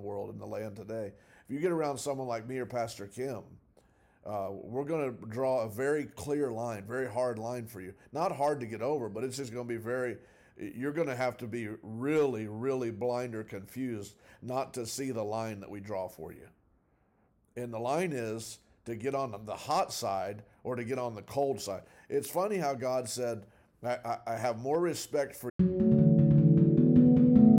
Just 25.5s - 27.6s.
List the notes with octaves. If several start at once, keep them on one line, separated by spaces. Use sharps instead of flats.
F#3
A3
D3
E3
D3
D3
E3
F#3
B3
B3
B3
A3